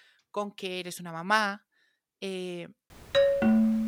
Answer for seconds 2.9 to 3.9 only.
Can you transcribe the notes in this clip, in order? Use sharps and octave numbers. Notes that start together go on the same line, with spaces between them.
C#5
A3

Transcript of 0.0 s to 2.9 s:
con que eres una mamá? Eh,